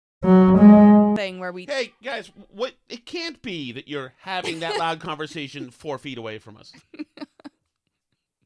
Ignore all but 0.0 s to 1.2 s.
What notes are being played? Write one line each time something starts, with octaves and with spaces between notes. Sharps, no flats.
F#3
G#3